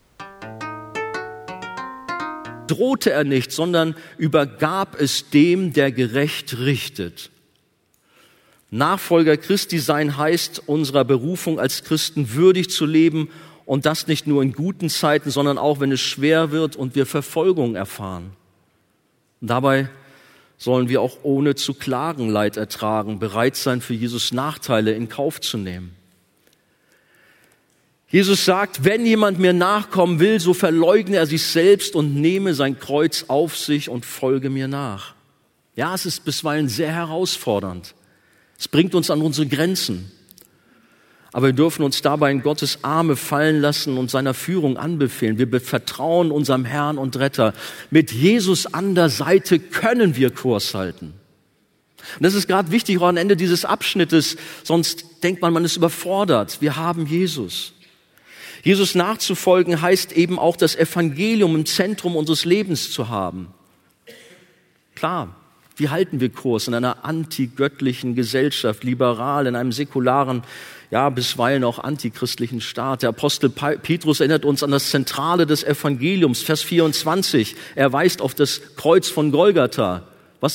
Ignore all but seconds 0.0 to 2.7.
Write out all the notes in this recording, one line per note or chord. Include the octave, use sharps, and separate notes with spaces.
G3
A2
D#4
A4
F#4
F#3
A#4
C4
F4
D#4
A#2